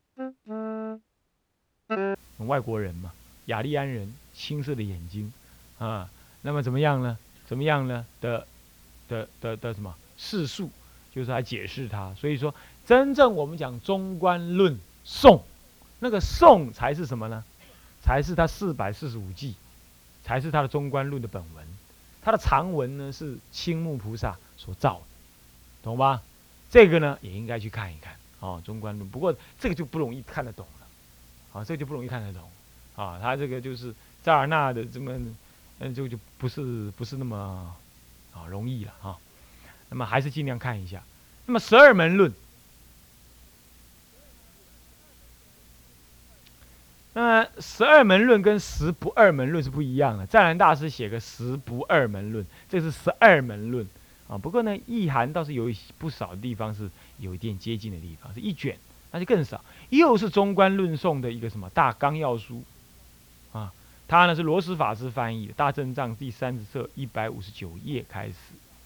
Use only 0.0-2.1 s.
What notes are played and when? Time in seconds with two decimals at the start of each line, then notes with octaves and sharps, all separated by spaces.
0.19 C4
0.49 A3
1.91 A3
1.96 G3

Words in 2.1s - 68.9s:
外国人嘛，雅利安人，青色的眼睛啊。那么怎么样呢？怎么样呢？的的的的什么世数？就是来解释他。所以说，真正我们讲中观论。宋，那个宋才是什么呢？才是他四百四十五记，才是他的中观论的本文。他的长文呢是青木菩萨所造的，懂吧？这个呢也应该去看一看哦，中观论。不过这个就不容易看得懂了，啊，这个就不容易看得懂，啊，他这个就是扎尔纳的这么，嗯，就就不是不是那么啊容易了啊。那么还是尽量看一下。那么十二门论。那十二门论跟十不二门论是不一样的。湛然大师写个十不二门论，这是十二门论啊。不过呢，意涵倒是有不少地方是有一点接近的地方，是一卷，那就更少。又是中观论颂的一个什么大纲要书啊？它呢是罗什法师翻译的，《大正藏》第三十册一百五十九页开始。